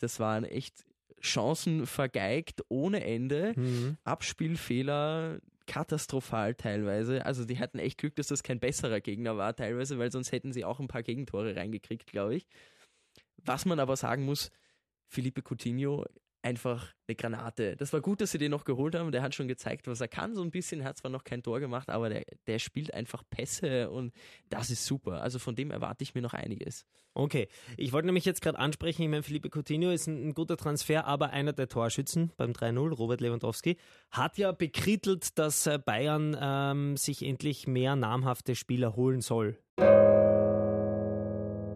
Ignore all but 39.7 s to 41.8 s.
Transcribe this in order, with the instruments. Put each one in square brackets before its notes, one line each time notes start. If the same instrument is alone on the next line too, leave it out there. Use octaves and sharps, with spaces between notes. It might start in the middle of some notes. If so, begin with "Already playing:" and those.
[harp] E2 G#2 [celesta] F#4 C#5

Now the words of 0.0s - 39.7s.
Das waren echt Chancen vergeigt ohne Ende. Abspielfehler katastrophal teilweise. Also, die hatten echt Glück, dass das kein besserer Gegner war teilweise, weil sonst hätten sie auch ein paar Gegentore reingekriegt, glaube ich. Was man aber sagen muss, Felipe Coutinho einfach eine Granate. Das war gut, dass sie den noch geholt haben. Der hat schon gezeigt, was er kann, so ein bisschen. Hat zwar noch kein Tor gemacht, aber der, der spielt einfach Pässe und das ist super. Also von dem erwarte ich mir noch einiges. Okay, ich wollte nämlich jetzt gerade ansprechen, ich meine, Felipe Coutinho ist ein, ein guter Transfer, aber einer der Torschützen beim 3-0, Robert Lewandowski, hat ja bekrittelt, dass äh, Bayern ähm, sich endlich mehr namhafte Spieler holen soll.